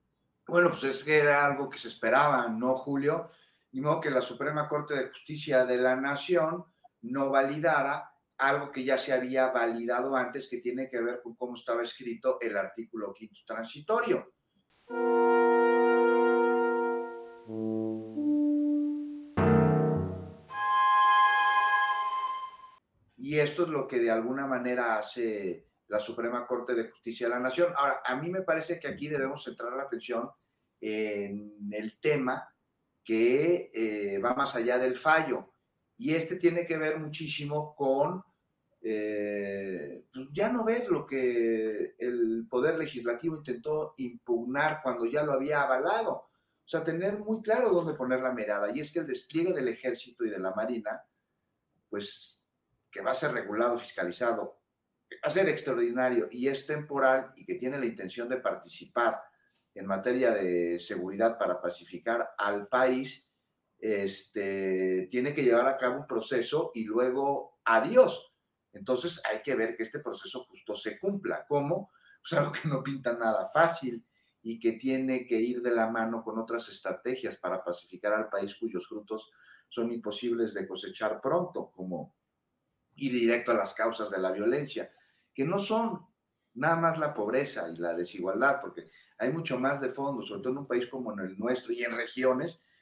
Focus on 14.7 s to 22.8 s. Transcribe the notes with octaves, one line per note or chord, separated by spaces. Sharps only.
B3 F4 A#4
A2
D4
F#2 D#3 A3
G#5 C6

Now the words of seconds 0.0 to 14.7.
Bueno, pues es que era algo que se esperaba, ¿no, Julio? Ni modo que la Suprema Corte de Justicia de la Nación no validara algo que ya se había validado antes, que tiene que ver con cómo estaba escrito el artículo quinto transitorio.